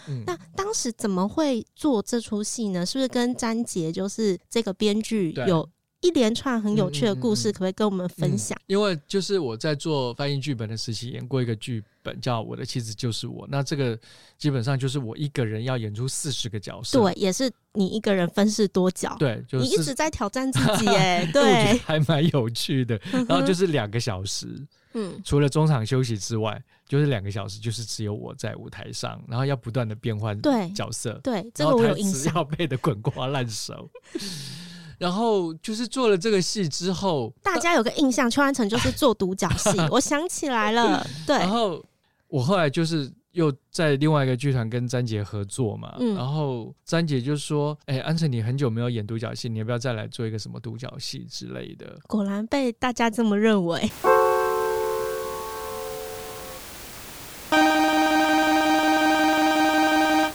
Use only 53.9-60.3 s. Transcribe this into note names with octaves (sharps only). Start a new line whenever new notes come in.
F#4 A4 C5
D#4 G5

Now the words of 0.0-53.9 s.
嗯、那当时怎么会做这出戏呢？是不是跟詹杰就是这个编剧有？一连串很有趣的故事，可不可以跟我们分享？嗯嗯嗯、因为就是我在做翻译剧本的时期，演过一个剧本叫《我的妻子就是我》，那这个基本上就是我一个人要演出四十个角色，对，也是你一个人分饰多角，对，就是、你一直在挑战自己，哎， 对，还蛮有趣的。然后就是两个小时，嗯，除了中场休息之外，就是两个小时，就是只有我在舞台上，然后要不断的变换对角色，对，对，这个我有印象，要背的滚瓜烂熟。然后就是做了这个戏之后，大家有个印象，邱安成就是做独角戏。我想起来了， 对。然后我后来就是又在另外一个剧团跟詹杰合作嘛，嗯、然后詹杰就说：“哎，安诚，你很久没有演独角戏，你要不要再来做一个什么独角戏之类的？”果然被大家这么认为。